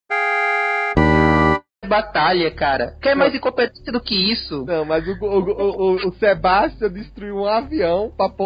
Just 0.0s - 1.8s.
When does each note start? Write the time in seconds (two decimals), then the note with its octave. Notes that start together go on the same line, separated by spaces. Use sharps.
0.10 G#4 F5 G5
0.97 D#2 D4 G4 B5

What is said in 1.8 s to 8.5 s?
batalha, cara. Quer mais incompetência do que isso? Não, mas o, o, o, o Sebastian destruiu um avião pra,